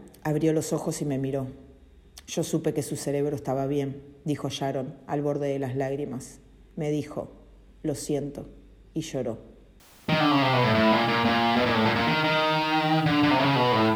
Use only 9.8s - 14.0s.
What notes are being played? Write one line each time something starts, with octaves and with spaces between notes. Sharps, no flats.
D#3
D3
C#3
C3
B2
A2
A2
A#2
A#2
A#2
B2
A#2
A2
A#2
A#2
D#3
D#3
D3
D3
C3
C#3
B2
A2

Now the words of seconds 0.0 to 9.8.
abrió los ojos y me miró. Yo supe que su cerebro estaba bien, dijo Sharon al borde de las lágrimas. Me dijo, lo siento, y lloró.